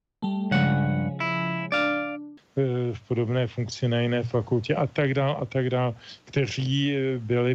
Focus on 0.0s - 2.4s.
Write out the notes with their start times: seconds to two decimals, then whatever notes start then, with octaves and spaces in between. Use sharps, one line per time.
0.22 G3 A3
0.51 G2 C#3 F3 G#3 F#5
1.20 E4
1.72 D4 D5 F5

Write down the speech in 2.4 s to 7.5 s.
e, v podobné funkci na jiné fakultě a tak dál a tak dál, kteří e, byli